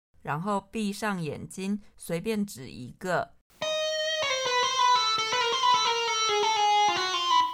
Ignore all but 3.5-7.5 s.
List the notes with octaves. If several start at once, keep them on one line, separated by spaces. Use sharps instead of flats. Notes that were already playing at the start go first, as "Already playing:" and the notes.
D#5
C#5
C5
B4
C5
B4
A4
A4
B4
A#4
C5
B4
A4
A#4
A4
G#4
A4
G#4
F4
F#4
F4
E4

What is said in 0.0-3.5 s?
然后闭上眼睛，随便指一个。